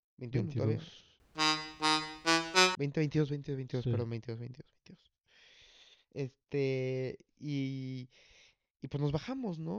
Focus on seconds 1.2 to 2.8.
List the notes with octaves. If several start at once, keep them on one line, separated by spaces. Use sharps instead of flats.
D#3
D#3
E3
F#3